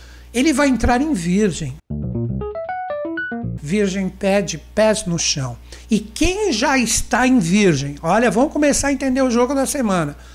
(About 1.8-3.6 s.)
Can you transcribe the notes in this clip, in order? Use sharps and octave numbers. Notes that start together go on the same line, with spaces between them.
D2
B1
A#2
C2
G#4
E5
F#5
D5
E4
F#6
A#3
A#1